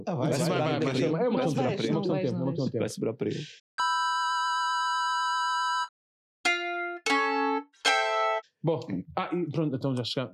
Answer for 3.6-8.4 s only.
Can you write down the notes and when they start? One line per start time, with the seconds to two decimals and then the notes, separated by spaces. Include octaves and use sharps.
3.78 B5 E6 G6
6.45 F4 F5
7.06 C#4 A4
7.85 A4 C5 E5 G5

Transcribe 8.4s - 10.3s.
Bom, ah, e pronto, então já chegamos.